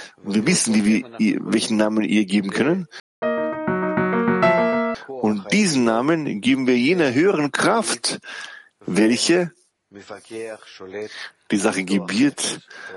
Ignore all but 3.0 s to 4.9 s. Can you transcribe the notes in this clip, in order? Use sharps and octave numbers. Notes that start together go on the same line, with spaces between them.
A#3 D#5
D#4
D#4
F#3
D#4
F#3
A#3
F#3
F3 E5
A#3
A#3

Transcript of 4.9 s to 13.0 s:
Und diesen Namen geben wir jener höheren Kraft, welche die Sache gebiert,